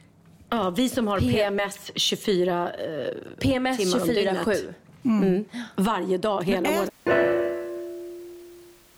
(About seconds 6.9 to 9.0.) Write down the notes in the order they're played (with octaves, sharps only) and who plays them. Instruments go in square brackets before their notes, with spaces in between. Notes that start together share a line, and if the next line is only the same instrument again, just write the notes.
[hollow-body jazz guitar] F4 B4 C#5 D5 E5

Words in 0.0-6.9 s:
Ja, vi som har P- PMS 24 eh, PMS timmar om 24-7. Dygnet. Mm. Varje dag, hela Men året.